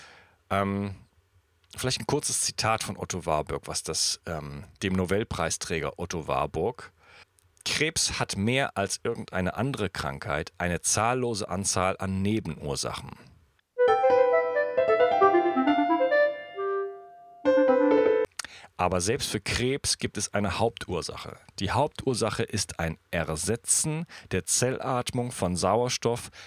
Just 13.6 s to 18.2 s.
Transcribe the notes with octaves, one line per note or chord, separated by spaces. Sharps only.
B4
A4 G5
C5
B4
C5
E5
D5
C5 E5
A4 E5
B4 F5
G5
G4 G5
F4
F4
C4
D4 F5
D4
E4
C5
D5
G4
D4 C5
D4
C4 B4
D4
A4
B4
A4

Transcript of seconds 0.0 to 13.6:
Ähm, vielleicht ein kurzes Zitat von Otto Warburg, was das ähm, dem Nobelpreisträger Otto Warburg Krebs hat mehr als irgendeine andere Krankheit eine zahllose Anzahl an Nebenursachen.